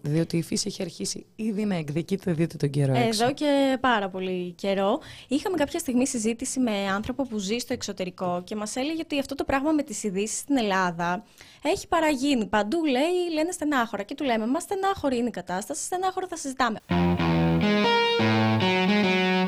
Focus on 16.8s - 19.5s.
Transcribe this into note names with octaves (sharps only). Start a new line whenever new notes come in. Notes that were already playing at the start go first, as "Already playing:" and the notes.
F2
E2
G#3
A#4
A2
F#3
G#3
F#3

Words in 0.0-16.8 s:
Διότι η φύση έχει αρχίσει ήδη να εκδικείται, δείτε τον καιρό έξω. Εδώ και πάρα πολύ καιρό είχαμε κάποια στιγμή συζήτηση με άνθρωπο που ζει στο εξωτερικό και μας έλεγε ότι αυτό το πράγμα με τις ειδήσεις στην Ελλάδα έχει παραγίνει. Παντού λέει, λένε στενάχωρα και του λέμε, μα στενάχωρη είναι η κατάσταση, στενάχωρα θα συζητάμε.